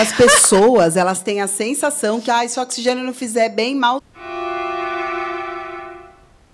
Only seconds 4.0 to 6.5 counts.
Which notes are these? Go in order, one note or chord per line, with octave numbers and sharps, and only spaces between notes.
F4 F#4 E5 G5 D6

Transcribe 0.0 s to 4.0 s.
as pessoas, elas têm a sensação que ah, se o oxigênio não fizer bem, mal